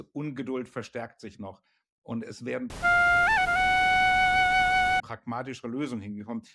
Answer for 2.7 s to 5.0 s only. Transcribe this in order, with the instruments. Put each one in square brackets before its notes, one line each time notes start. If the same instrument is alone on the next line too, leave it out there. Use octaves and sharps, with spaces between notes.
[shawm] F5
A5
F#5
F5
F#5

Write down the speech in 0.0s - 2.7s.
Ungeduld verstärkt sich noch. Und es werden